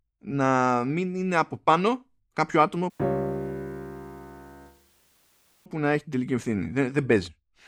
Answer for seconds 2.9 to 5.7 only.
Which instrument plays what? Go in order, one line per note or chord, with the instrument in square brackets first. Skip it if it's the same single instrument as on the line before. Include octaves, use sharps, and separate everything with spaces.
[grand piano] C#2 G3 C#5